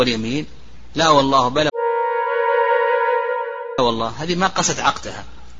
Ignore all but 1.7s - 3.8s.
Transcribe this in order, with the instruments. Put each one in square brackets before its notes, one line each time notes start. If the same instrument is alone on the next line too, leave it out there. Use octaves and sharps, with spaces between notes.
[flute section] A#4 B4 C#5 A#5